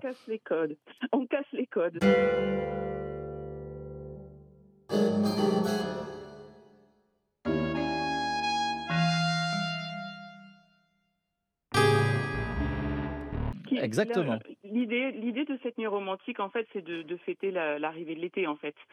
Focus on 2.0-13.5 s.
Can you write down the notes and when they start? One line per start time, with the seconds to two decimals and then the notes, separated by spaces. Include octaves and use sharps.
2.01 D2 G3 F4 B4 F5
4.90 A#2 D#3 F#3 G#3 A3
5.07 G#2
5.24 A#1 D#4 G5 C6
5.37 G#2 C3 D#3 F#3 A3
5.64 G#4 C5 E5 F#5 C#6
5.80 D2
7.45 D#2 D#4 E4 G4 C#5 D5
7.75 C#4 D5 G#5
8.43 G#5
8.90 E3 F5 F#6 A#6 D#7
9.53 G3
11.74 A2 C#3 G4 G#4
12.34 A#1
12.56 C#2 D4
13.32 D1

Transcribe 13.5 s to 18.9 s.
Ce qui- Exactement. l'idée de cette nuit romantique, en fait, c'est de, de fêter la- l'arrivée de l'été, en fait.